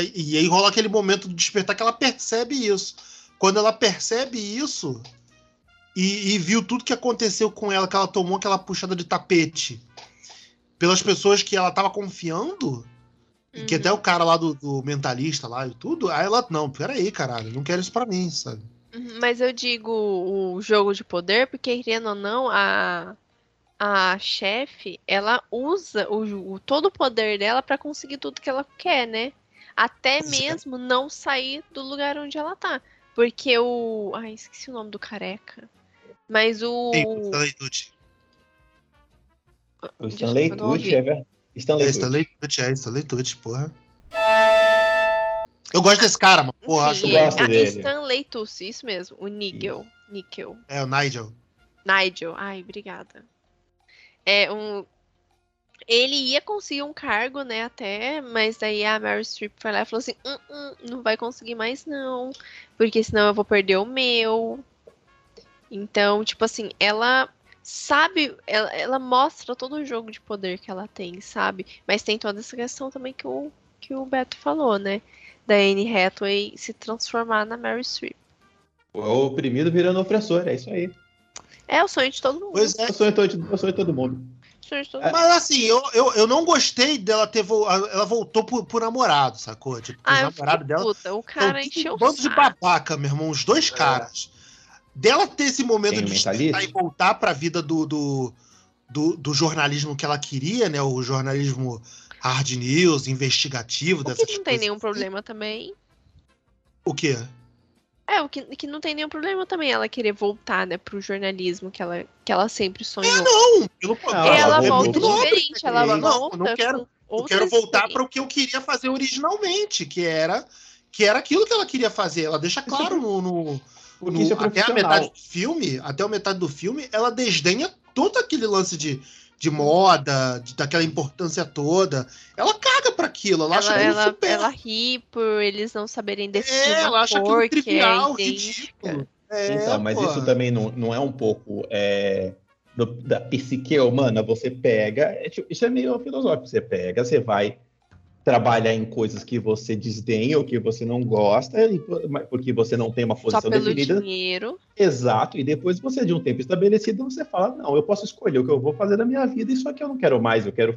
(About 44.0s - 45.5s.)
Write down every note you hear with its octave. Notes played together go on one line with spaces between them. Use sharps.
E5 A5